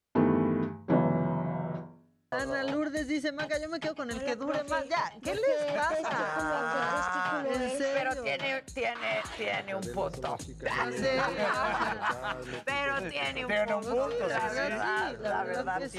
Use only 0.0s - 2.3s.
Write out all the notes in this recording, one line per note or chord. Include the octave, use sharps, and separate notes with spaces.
E2 G2 D#3 E3 A3
G1 C#2 E3 F#3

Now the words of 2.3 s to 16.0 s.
Ana Lourdes dice, Maca, yo me quedo con el que dure más. Ya, ¿qué les pasa? Pero tiene, tiene, tiene un punto. Pero tiene un punto. punto, La verdad, sí, la verdad que sí.